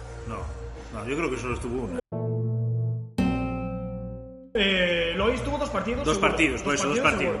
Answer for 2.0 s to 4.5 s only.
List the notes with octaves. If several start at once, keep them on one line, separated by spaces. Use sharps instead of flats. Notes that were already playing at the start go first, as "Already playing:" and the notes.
A#2 E3 A3
A#1 F#3 C4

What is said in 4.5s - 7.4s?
Eh, Lois tuvo dos partidos. Dos seguro. partidos, por eso, dos partidos, seguro.